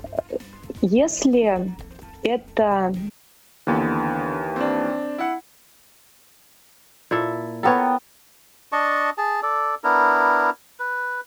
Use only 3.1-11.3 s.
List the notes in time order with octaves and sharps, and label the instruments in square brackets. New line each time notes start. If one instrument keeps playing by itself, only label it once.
[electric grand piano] D#2 E3 [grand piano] D3 B3
[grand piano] C4 D4
E4 F#5
[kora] A#2 E4 A4
[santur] B3 G5 A#5 [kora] A4 A#4 C#5
[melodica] D4 D#5 A5 C#6
G#4 A5
A4 D5
B3 D4 E4 A#4
B4